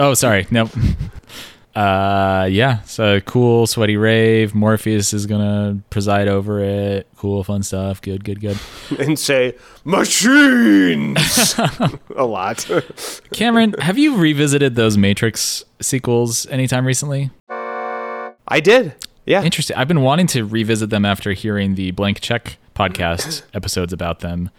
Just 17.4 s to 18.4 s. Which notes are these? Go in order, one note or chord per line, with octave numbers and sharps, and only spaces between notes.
A#3 F#4 C5 D5 F#5